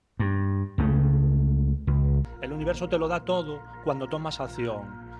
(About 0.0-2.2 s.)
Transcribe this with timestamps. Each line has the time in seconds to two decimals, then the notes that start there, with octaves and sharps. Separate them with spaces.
0.20 G2
0.78 C#2 C#3 A3
1.87 C#2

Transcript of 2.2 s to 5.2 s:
El universo te lo da todo cuando tomas acción.